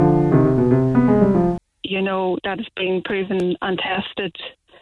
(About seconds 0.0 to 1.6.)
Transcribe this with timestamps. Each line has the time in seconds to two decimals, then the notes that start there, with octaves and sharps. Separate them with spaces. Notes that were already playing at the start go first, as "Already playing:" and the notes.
Already playing: D3 F3
0.31 C3 D#3
0.45 C3
0.58 B2
0.71 C3
0.95 B3
1.08 G#3
1.21 G3
1.35 F3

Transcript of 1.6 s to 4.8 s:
You know, that is being proven and tested,